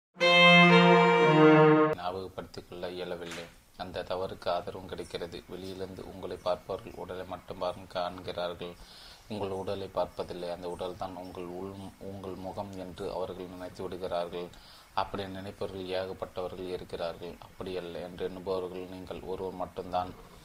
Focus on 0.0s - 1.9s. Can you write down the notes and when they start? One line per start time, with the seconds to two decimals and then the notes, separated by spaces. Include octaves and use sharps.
0.20 F3 C5
0.72 A#4
1.24 D#3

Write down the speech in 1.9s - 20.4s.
ஞாபகப்படுத்திக் கொள்ள இயலவில்லை. அந்த தவறுக்கு ஆதரவும் கிடைக்கிறது. வெளியிலிருந்து உங்களை பார்ப்பவர்கள் உடலை மட்டும் காண்கிறார்கள். உங்கள் உடலை பார்ப்பதில்லை. அந்த உடல் தான் உங்கள் உள் உங்கள் முகம் என்று அவர்கள் நினைத்து விடுகிறார்கள். அப்படி நினைப்பவர்கள் ஏகப்பட்டவர்கள் இருக்கிறார்கள். அப்படியல்ல என்று எண்ணுபவர்கள் நீங்கள் ஒருவர் மட்டும்தான்.